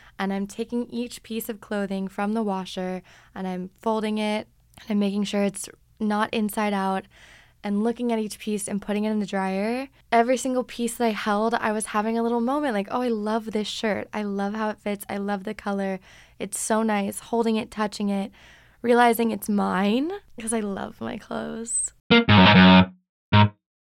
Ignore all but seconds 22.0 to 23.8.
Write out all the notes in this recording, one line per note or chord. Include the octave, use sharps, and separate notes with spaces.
A#3
G#2
F#2
G#2
F#2
G#2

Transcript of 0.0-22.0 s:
and I'm taking each piece of clothing from the washer and I'm folding it and I'm making sure it's not inside out and looking at each piece and putting it in the dryer. Every single piece that I held, I was having a little moment like, oh, I love this shirt. I love how it fits. I love the color. It's so nice. Holding it, touching it, realizing it's mine because I love my clothes.